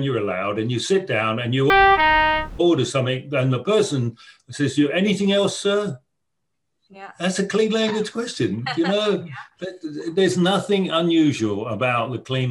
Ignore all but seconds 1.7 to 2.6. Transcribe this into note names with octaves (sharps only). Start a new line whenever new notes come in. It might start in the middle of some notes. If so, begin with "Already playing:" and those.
Already playing: G4
D#4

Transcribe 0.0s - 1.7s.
you're allowed, and you sit down and you